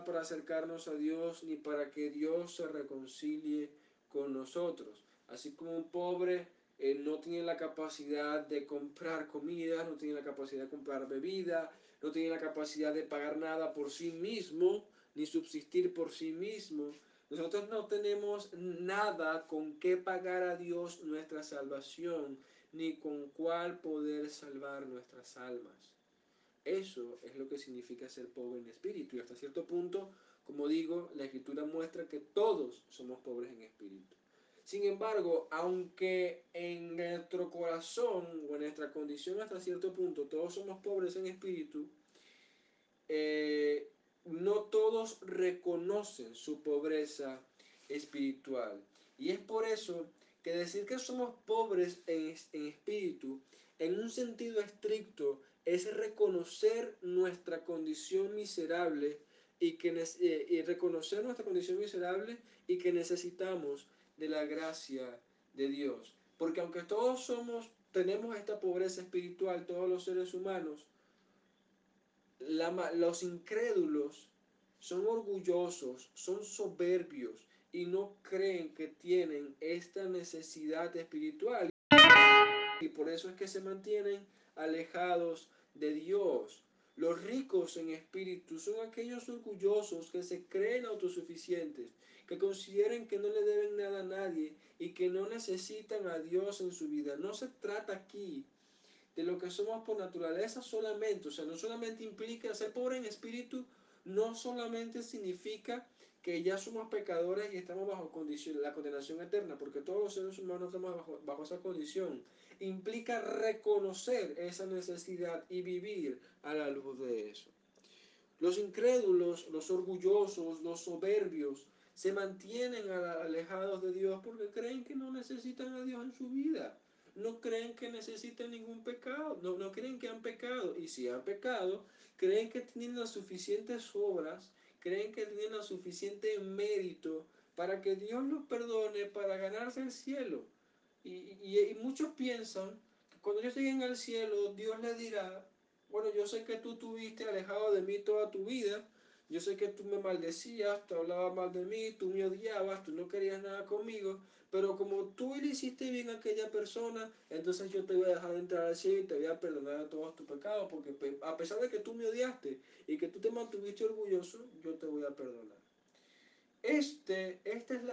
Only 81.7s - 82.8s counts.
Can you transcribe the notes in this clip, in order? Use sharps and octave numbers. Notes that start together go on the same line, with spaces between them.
D4
D#5
E4
B4
G#4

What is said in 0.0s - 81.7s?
para acercarnos a Dios ni para que Dios se reconcilie con nosotros. Así como un pobre eh, no tiene la capacidad de comprar comida, no tiene la capacidad de comprar bebida, no tiene la capacidad de pagar nada por sí mismo, ni subsistir por sí mismo. Nosotros no tenemos nada con qué pagar a Dios nuestra salvación, ni con cuál poder salvar nuestras almas. Eso es lo que significa ser pobre en espíritu. Y hasta cierto punto, como digo, la escritura muestra que todos somos pobres en espíritu. Sin embargo, aunque en nuestro corazón o en nuestra condición hasta cierto punto todos somos pobres en espíritu, eh, no todos reconocen su pobreza espiritual. Y es por eso que decir que somos pobres en, en espíritu, en un sentido estricto, es reconocer nuestra condición miserable y, que, eh, y reconocer nuestra condición miserable y que necesitamos de la gracia de Dios. Porque aunque todos somos, tenemos esta pobreza espiritual, todos los seres humanos, los incrédulos son orgullosos, son soberbios y no creen que tienen esta necesidad espiritual